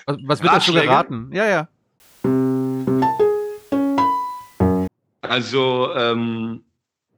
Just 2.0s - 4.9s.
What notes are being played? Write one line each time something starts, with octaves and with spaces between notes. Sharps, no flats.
C3
C3
A5
G#4
C#4
B5
F#2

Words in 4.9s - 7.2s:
Also, ähm,